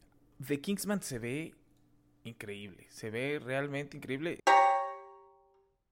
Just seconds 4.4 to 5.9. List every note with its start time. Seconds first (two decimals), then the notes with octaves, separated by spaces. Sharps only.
4.47 G4 C#5 A#5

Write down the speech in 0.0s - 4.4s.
The Kingsman se ve increíble. Se ve realmente increíble.